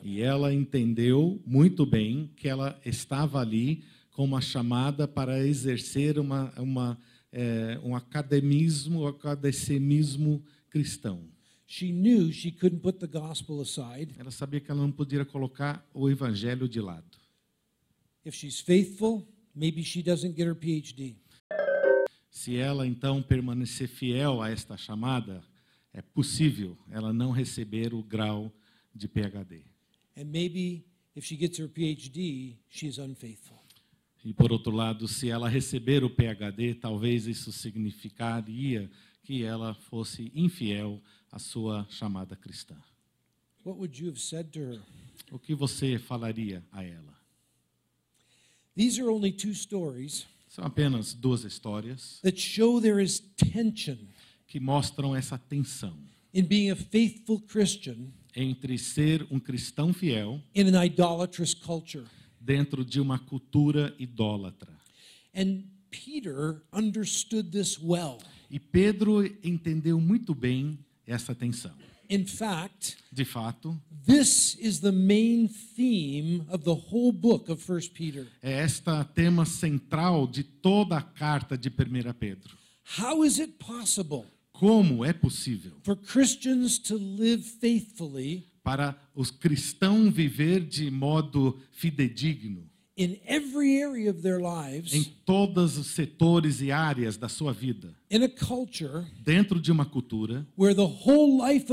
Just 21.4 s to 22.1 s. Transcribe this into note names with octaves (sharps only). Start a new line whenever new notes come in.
D#5
D5
C#5
D5
E4 G4 C5 C#5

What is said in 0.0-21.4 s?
E ela entendeu muito bem que ela estava ali com uma chamada para exercer uma, uma, eh, um academismo, um academicismo cristão. She knew she couldn't put the gospel aside. Ela sabia que ela não podia colocar o evangelho de lado. If she's faithful, maybe she doesn't get her PhD.